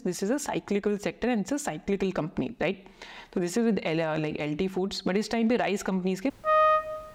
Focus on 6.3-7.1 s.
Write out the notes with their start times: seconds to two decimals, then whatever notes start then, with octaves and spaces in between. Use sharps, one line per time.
6.46 D#5